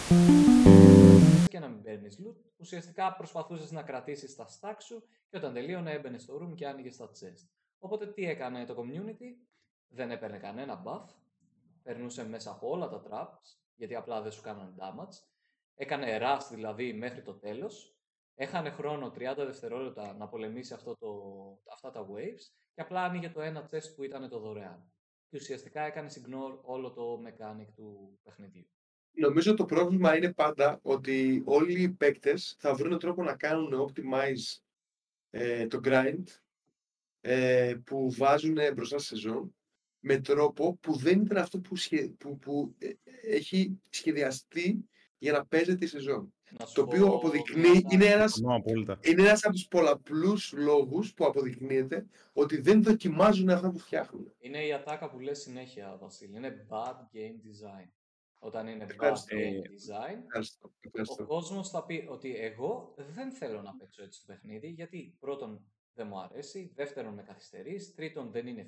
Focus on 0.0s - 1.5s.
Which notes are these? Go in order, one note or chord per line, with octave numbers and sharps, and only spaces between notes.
F3
D4
B3
G2 F3
C4
F3
D#3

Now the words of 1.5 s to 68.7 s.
και να μην παίρνεις loot. Ουσιαστικά προσπαθούσες να κρατήσεις τα stacks σου και όταν τελείωνε έμπαινε στο room και άνοιγες τα chest. Οπότε τι έκανε το community, δεν έπαιρνε κανένα buff, περνούσε μέσα από όλα τα traps, γιατί απλά δεν σου κάνανε damage. Έκανε rush δηλαδή μέχρι το τέλος, έχανε χρόνο 30 δευτερόλεπτα να πολεμήσει αυτό το, αυτά τα waves και απλά άνοιγε το ένα test που ήταν το δωρεάν. Και ουσιαστικά έκανε ignore όλο το mechanic του παιχνιδιού. Νομίζω το πρόβλημα είναι πάντα ότι όλοι οι παίκτες θα βρουν τρόπο να κάνουν optimize ε, το grind ε, που βάζουν μπροστά στη σεζόν με τρόπο που δεν ήταν αυτό που, που, που ε, έχει σχεδιαστεί για να παίζεται η σεζόν. το οποίο αποδεικνύει, είναι ένας, είναι ένας από τους πολλαπλούς λόγους που αποδεικνύεται ότι δεν δοκιμάζουν αυτά που φτιάχνουν. Είναι η ατάκα που λες συνέχεια, Βασίλη. Είναι bad game design. Όταν είναι bad game design, ο κόσμος θα πει ότι εγώ δεν θέλω να παίξω έτσι το παιχνίδι, γιατί πρώτον δεν μου αρέσει, δεύτερον με καθυστερείς, τρίτον δεν είναι